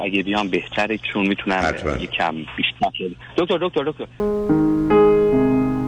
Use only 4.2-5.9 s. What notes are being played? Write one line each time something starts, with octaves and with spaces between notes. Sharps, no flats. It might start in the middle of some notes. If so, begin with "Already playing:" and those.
Already playing: G#3
D#3
G#3 G#4
C3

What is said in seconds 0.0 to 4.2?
اگه بیام بهتره چون می‌تونم یکم بیشتر دکتر دکتر دکتر